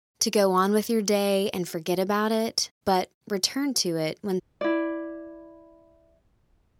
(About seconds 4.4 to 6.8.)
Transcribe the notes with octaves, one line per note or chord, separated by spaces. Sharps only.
E4 D5